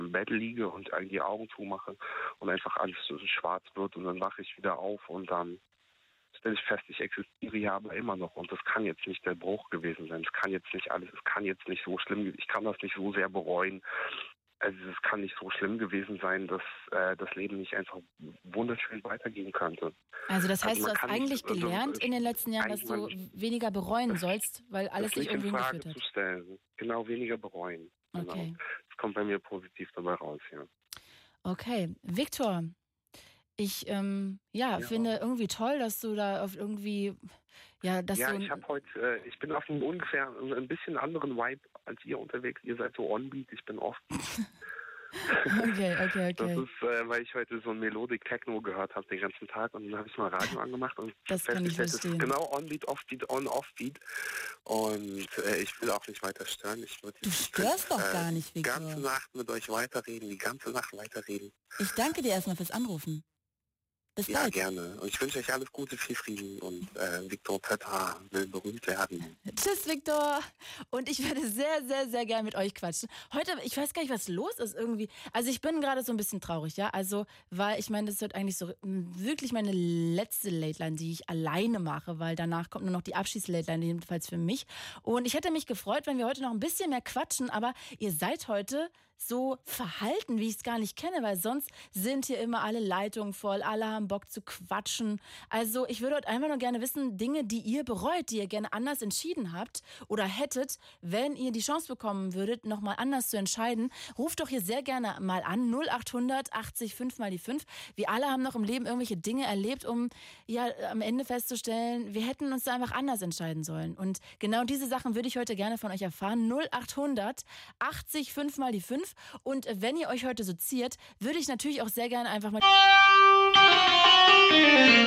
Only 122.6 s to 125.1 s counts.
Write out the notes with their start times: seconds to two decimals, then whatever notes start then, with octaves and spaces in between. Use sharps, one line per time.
122.61 G4
123.56 G4
123.68 F4
123.72 F#4
123.88 F4
124.04 F#4
124.28 G4
124.51 D#4
124.63 D4
124.76 C4
124.88 A#3